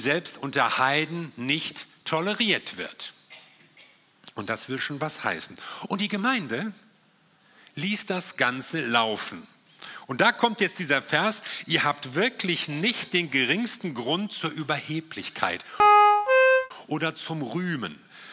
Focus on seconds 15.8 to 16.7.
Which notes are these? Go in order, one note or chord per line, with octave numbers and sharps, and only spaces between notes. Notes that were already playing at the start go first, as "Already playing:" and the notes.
Already playing: G#4
C5